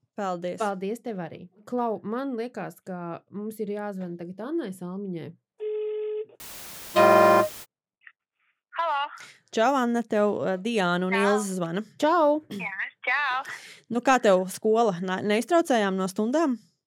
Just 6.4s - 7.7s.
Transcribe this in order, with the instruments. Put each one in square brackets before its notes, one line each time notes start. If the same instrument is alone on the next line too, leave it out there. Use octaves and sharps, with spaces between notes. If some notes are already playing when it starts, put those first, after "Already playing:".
[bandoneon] A2 G3 F4 [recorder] D#5